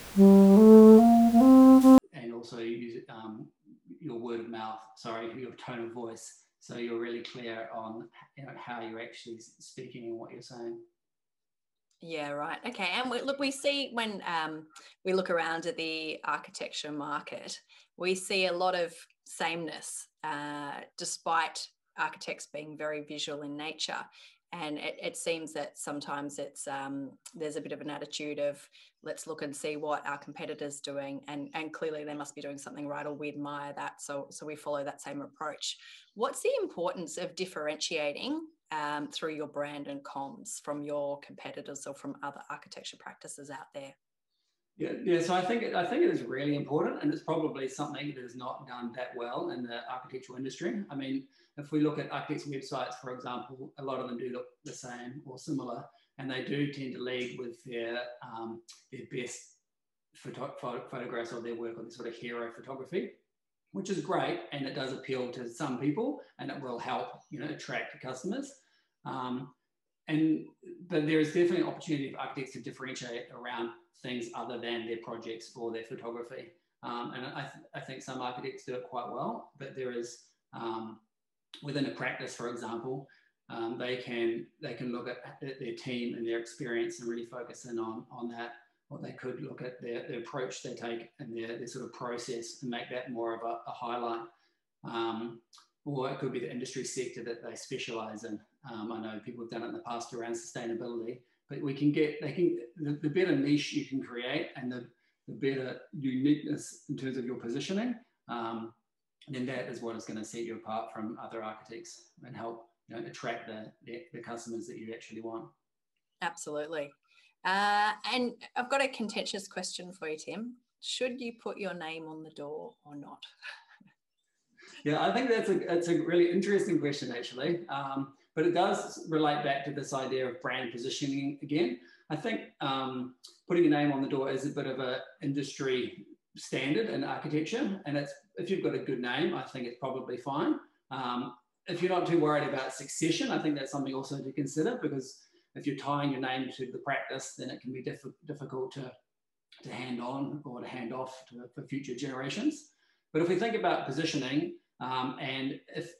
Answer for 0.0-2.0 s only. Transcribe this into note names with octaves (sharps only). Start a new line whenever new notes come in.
G3
A3
A#3
A#3
C4
C4